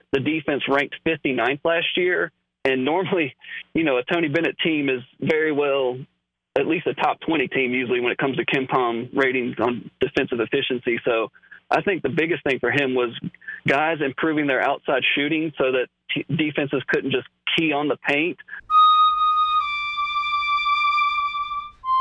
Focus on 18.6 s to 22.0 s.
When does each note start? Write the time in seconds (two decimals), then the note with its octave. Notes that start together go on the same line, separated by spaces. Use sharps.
18.70 D#6
19.15 D#6
19.59 D6
21.84 C6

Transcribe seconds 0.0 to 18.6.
the defense ranked 59th last year. And normally, you know, a Tony Bennett team is very well at least a top 20 team usually when it comes to KenPom ratings on defensive efficiency. So I think the biggest thing for him was guys improving their outside shooting so that t- defenses couldn't just key on the paint,